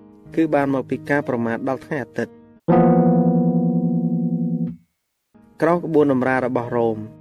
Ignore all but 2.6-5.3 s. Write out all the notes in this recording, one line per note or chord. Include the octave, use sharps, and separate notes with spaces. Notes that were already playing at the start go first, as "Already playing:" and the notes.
E3 F3 A#3 B3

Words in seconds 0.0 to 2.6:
គឺបានមកពីការប្រមាថដល់ថ្ងៃអាទិត្យ